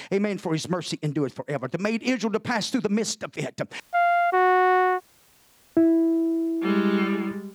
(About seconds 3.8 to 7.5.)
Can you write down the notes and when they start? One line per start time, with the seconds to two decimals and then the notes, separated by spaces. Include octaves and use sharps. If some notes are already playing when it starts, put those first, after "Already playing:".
3.94 F5
4.33 F#4
5.77 E4
6.62 G3 G#3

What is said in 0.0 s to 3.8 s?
amen, for his mercy endureth forever. To made Israel to pass through the midst of it,